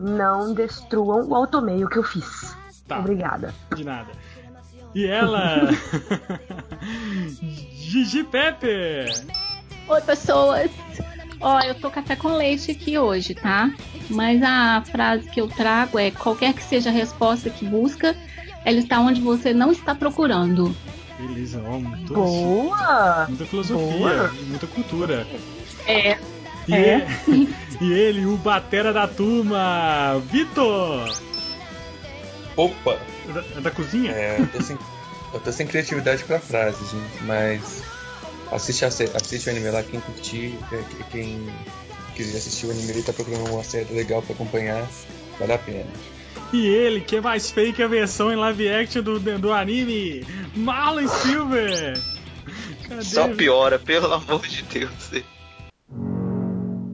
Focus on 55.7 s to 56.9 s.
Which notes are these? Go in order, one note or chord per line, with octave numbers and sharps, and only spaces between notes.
F#1 F#2 A#2 C#3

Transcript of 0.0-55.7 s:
Não destruam o automeio que eu fiz. Tá. Obrigada. De nada. E ela. Gigi Pepe! Oi, pessoas! Ó, eu tô café com leite aqui hoje, tá? Mas a frase que eu trago é: qualquer que seja a resposta que busca, ela está onde você não está procurando. Beleza, ó, muito, Boa! Muita filosofia, Boa. muita cultura. É. E, é. e ele, o batera da turma, Vitor! Opa! Da, da cozinha? É, eu tô, sem, eu tô sem criatividade pra frase, gente, mas assiste, assiste o anime lá, quem curtir, é, quem quiser assistir o anime e tá procurando uma série legal pra acompanhar, vale a pena. E ele, que é mais fake a versão em live action do, do anime, Marlon Silver! Cadê? Só piora, pelo amor de Deus.